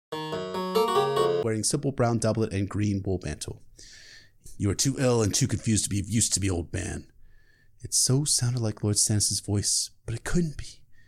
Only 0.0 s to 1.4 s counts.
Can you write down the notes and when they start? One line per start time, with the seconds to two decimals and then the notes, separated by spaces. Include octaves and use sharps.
0.12 D#3
0.33 F#2
0.54 F#3
0.75 A#3 A4
0.88 F#4
0.95 C#3 G4
1.16 F2 F#4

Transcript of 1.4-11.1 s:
wearing simple brown doublet and green wool mantle. You are too ill and too confused to be of use to me, old man. It so sounded like Lord Stannis' voice, but it couldn't be.